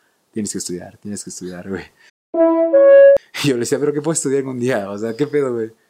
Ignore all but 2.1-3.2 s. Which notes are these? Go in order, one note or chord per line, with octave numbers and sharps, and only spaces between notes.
E4
C#5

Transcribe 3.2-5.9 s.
Y yo le decía, pero ¿qué puedo estudiar en un día? O sea, ¿qué pedo, güey?